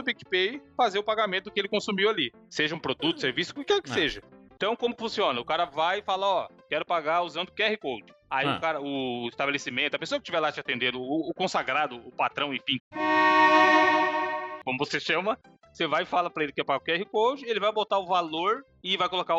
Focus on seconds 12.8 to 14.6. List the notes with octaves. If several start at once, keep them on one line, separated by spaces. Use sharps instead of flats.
D#4 F#4